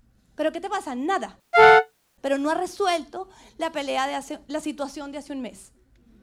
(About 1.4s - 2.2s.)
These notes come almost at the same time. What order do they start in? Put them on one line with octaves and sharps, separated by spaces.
F5 A4 F#5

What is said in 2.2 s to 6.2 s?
Pero no ha resuelto la pelea de hace, la situación de hace un mes.